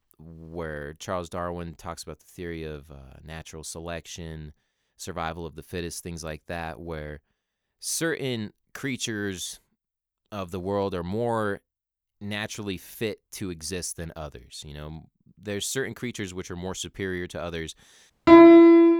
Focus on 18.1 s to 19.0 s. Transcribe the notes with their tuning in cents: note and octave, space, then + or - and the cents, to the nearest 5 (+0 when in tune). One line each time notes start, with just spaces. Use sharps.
E4 +30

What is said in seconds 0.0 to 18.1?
where Charles Darwin talks about the theory of uh, natural selection, survival of the fittest, things like that, where certain creatures of the world are more naturally fit to exist than others. You know, there's certain creatures which are more superior to others,